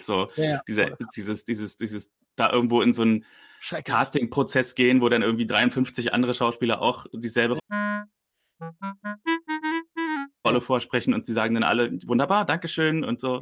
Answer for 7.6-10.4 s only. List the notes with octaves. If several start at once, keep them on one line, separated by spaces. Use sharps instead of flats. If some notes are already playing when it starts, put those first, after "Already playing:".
G#3
E3
G3
G#3
E4
D#4
D#4
E4
E4
D#4
C#4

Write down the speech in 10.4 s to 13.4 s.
Rolle vorsprechen und sie sagen dann alle, wunderbar, Dankeschön und so.